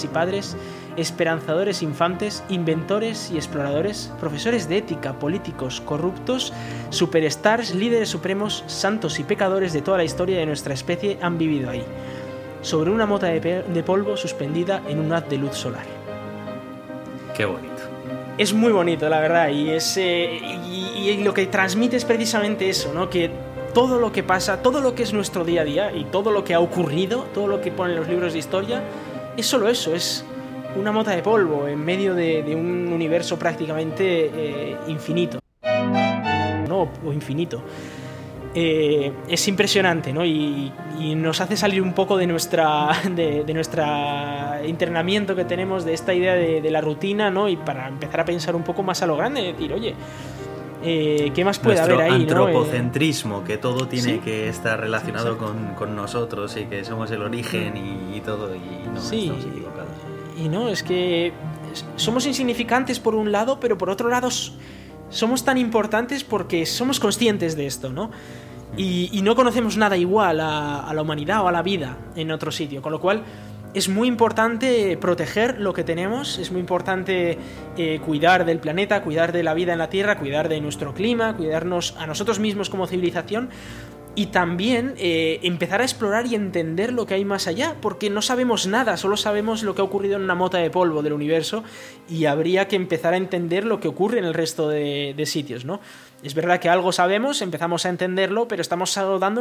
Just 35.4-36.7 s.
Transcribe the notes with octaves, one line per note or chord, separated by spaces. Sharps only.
A2 G3 B3 D#5 F#5
E5 G5
G2 D#3 A3 F#5 A5